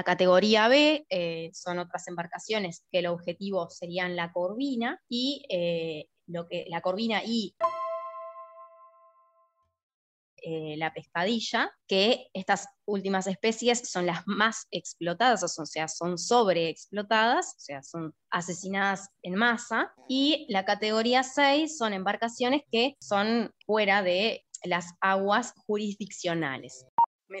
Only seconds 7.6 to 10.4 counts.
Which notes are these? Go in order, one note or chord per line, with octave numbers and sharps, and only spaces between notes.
E5 C6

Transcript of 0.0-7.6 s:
categoría B eh, son otras embarcaciones que el objetivo serían la corvina y eh, lo que, la corvina y